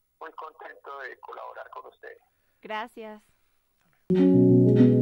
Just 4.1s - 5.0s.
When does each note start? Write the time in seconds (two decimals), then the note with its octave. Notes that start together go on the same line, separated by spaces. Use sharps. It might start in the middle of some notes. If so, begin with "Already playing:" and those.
Already playing: F#3
4.19 C#4
4.33 B2
4.49 B2
4.65 G#3
4.79 B3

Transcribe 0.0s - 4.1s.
muy contento de colaborar con usted. Gracias.